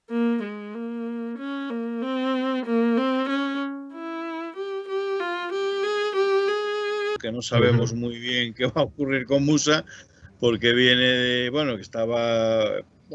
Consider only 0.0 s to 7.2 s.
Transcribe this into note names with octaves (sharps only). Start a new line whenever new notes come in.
A#3
G#3
A#3
C#4
A#3
C4
A#3
C4
C#4
E4
G4
G4
F4
G4
G#4
G4
G#4